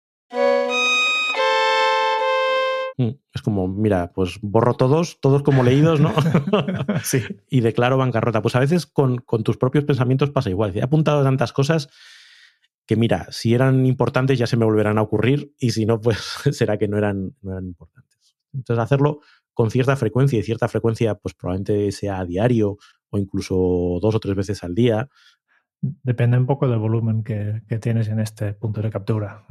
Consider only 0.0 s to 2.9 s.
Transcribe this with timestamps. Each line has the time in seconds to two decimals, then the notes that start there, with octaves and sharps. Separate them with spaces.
0.33 B3 C#5
0.71 D#6
1.35 A4 C5
2.19 C5